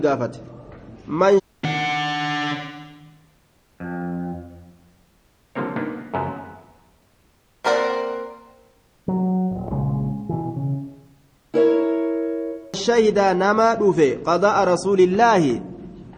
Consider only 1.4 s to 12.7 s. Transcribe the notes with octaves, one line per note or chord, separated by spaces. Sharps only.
D#3 D4 F#5
F2
D3 F3 G3 A#3 C4 C#5
A#3 B3 D4 D#4
F#2 C#3 F3 F#3 B3
A#3 C4 A#4 D5 F#5
F#3
D#1 G#1
A#1 C#3 G#3
B2 E3
C#3
E4 A#4 C#5 E5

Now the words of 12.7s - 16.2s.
شهد نما دوفي قضاء رسول الله.